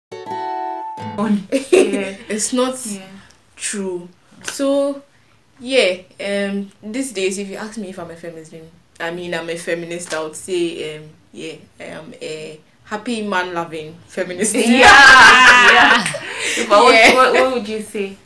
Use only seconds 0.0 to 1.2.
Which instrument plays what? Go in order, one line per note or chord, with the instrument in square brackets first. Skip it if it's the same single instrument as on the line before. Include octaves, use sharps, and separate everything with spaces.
[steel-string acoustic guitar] F#4 A4 C#5
[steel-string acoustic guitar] E4 F#4 [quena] A5
[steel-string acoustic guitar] E2 G#2 A3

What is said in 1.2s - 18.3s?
on its own. Yeah. it's not yeah. true so yeah um these days if you ask me if i'm a feminist i mean i'm a feminist i would say um yeah i am a happy man loving feminist Yeah. yeah. But what, Yeah. what, what would you say?